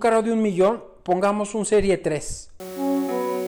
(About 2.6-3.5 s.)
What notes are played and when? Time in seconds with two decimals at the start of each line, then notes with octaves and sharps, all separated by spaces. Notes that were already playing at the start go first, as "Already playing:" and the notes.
Already playing: F#3
2.77 C#4
3.08 F#3 B3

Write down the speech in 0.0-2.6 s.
carro de un millón. Pongamos un Serie 3.